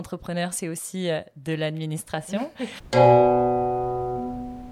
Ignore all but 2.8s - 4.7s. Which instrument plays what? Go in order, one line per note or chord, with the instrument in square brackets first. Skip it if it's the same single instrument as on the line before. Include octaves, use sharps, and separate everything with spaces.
[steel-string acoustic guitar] B2 [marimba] C5 D5 G#5